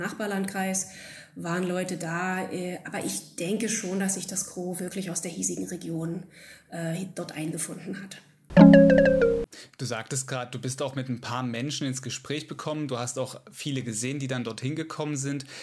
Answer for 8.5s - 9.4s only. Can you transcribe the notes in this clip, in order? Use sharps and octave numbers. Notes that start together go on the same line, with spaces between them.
F3 G#3 C#4 C#5
C#5
C5
C#5
C5
A#4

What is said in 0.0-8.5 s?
Nachbarlandkreis, waren Leute da. Äh, aber ich denke schon, dass sich das Gros wirklich aus der hiesigen Region äh, dort eingefunden hat.